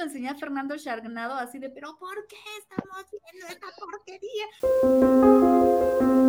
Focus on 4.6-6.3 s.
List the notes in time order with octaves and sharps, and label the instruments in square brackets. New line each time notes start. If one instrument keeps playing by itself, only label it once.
[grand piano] C5
C4
C4
G#4
F4
C5
C5
C4